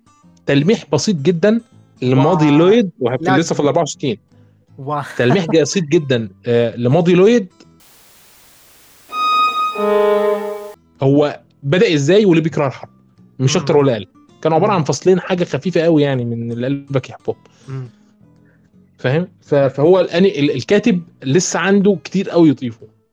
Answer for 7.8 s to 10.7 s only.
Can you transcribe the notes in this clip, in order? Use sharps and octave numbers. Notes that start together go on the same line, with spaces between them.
D#6
G#3 A4